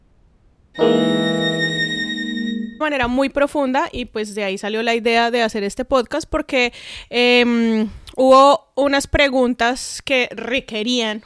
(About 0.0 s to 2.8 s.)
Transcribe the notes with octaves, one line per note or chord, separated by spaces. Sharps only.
E3 G#3 A#3 D#4 A#6